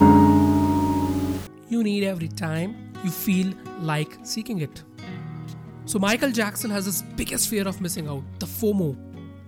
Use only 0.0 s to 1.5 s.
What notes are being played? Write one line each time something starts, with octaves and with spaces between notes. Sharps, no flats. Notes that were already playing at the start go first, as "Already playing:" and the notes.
Already playing: F#2 D3 G#3 A#5